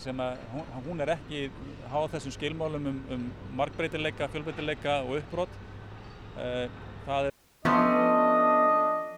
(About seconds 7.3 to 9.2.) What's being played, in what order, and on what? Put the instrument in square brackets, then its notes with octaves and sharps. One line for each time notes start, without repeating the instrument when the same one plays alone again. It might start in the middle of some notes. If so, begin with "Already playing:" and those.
[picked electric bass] F3 [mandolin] A3 C#4 C6 [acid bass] B3 [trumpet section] D4 D#5